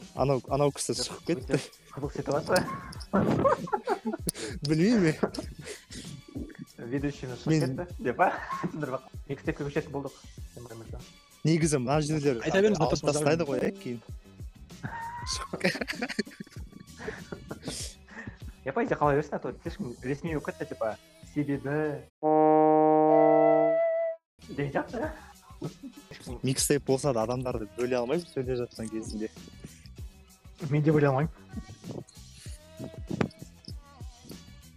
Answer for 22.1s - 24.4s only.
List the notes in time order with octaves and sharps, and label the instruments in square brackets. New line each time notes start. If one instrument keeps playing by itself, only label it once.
[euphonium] D#3
[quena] E5